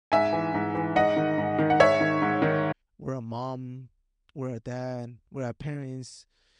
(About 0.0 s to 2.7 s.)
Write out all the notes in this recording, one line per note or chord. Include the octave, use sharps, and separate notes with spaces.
G#2 E5 G#5
E3
G#2
E3
G#2 D#5 F#5
D#3
G#2
D#3
F#5
G#2 C#5 E5
D#3
G#2
D#3